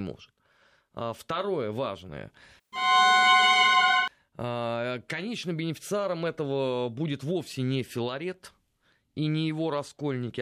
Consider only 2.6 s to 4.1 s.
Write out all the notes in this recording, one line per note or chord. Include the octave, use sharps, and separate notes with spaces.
F#5 C6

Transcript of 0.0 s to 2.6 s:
может. А, второе важное.